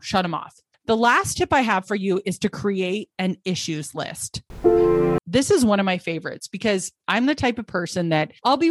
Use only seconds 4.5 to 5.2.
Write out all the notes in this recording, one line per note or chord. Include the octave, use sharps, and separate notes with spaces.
D3 F3 C4 F4 A4